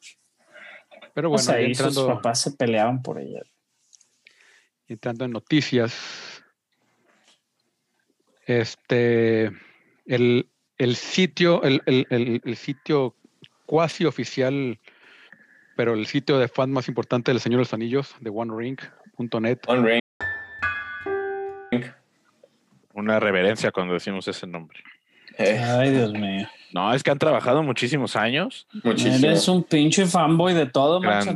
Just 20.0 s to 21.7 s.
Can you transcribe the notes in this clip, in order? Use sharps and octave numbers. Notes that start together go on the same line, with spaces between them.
A6
D6 F#6 G#6 C7 D#7
G4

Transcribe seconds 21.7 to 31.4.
Una reverencia cuando decimos ese nombre. Eh, Ay, Dios mío. No, es que han trabajado muchísimos años. Muchísimo. Eres un pinche fanboy de todo, Gran- manches.